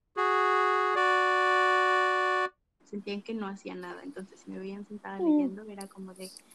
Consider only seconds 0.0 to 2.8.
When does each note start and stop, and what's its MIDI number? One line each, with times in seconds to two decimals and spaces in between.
0.17 0.95 66
0.17 0.95 68
0.95 2.45 66
0.95 2.45 74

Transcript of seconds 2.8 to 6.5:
Sentían que no hacía nada. Entonces si me veían sentada Mm. leyendo era como de, no